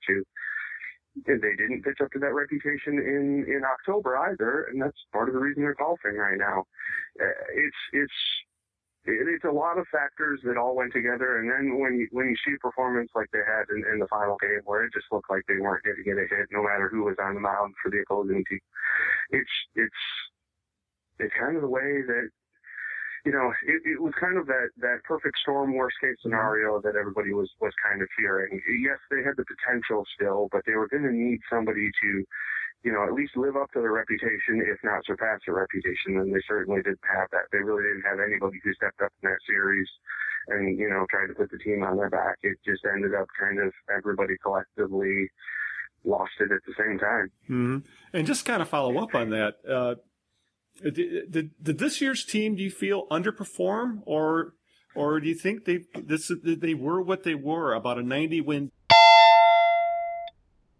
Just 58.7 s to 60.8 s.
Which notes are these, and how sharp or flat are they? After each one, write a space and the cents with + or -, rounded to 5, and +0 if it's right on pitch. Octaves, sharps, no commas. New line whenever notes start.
F5 -35 A5 +30